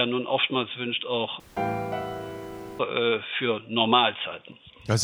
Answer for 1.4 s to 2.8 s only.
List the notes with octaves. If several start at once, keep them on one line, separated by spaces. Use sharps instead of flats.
A2 E3 G3 F5 G5
E5 F#5